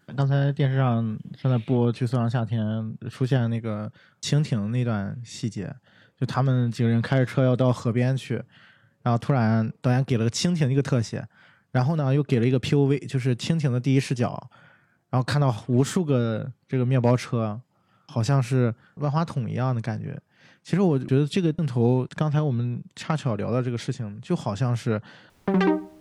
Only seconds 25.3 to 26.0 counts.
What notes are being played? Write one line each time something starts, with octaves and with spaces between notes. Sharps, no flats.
G3
F#3
G4
D#4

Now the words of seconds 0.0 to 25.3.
刚才电视上正在播《去送上夏天》，出现那个蜻蜓那段细节，就他们几个人开着车要到河边去，然后突然导演给了个蜻蜓一个特写，然后呢又给了一个 POV，就是蜻蜓的第一视角，然后看到无数个这个面包车，好像是万花筒一样的感觉。其实我觉得这个镜头，刚才我们恰巧聊到这个事情，就好像是